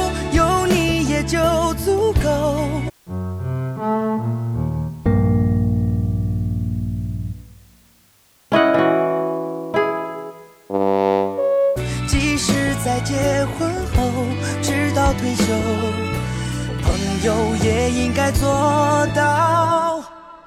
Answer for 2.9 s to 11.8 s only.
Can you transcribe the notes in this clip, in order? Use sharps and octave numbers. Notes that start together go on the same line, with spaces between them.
F#2
C3
A3
A#2
D#2
A#1 G2 A#3
C#4 E4 D#5 F#5
E3 F#4
E4 G#4
G2
C#5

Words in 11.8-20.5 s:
即使在结婚后，直到退休，友也应该做到